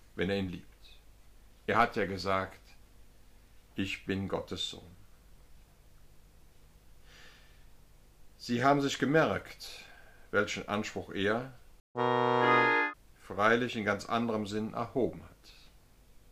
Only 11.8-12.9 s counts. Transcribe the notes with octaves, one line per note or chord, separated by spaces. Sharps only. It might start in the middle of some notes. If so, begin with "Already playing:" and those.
B2 A#4
D4 F4 G#4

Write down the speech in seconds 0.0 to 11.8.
wenn er ihn liebt. Er hat ja gesagt, ich bin Gottes Sohn. Sie haben sich gemerkt, welchen Anspruch er,